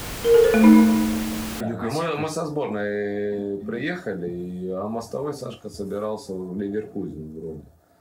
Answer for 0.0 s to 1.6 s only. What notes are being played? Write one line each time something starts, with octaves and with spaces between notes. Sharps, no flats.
A#4
A4
C5
A3
D#4